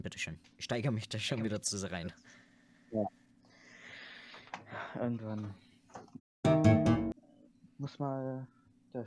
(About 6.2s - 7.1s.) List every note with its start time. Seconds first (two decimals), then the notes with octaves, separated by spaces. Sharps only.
6.44 C3 D#3
6.64 A2
6.85 F#1 A#2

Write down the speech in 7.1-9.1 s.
muss mal der